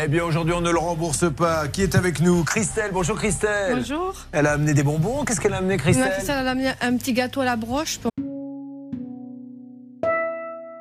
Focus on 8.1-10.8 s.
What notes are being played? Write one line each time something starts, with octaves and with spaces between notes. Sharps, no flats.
C#4
B3
E5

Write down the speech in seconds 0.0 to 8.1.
Eh bien aujourd'hui on ne le rembourse pas. Qui est avec nous? Christelle. Bonjour Christelle. Bonjour. Elle a amené des bonbons. Qu'est-ce qu'elle a amené Christelle Christelle a amené un petit gâteau à la broche pour